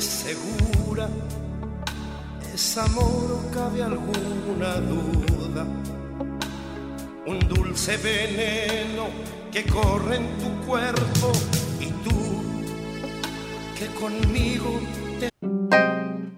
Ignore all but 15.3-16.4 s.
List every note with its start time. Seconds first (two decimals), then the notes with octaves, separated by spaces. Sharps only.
15.42 F#3 G3
15.72 C3 F#3 G#3 C5 D#5 G5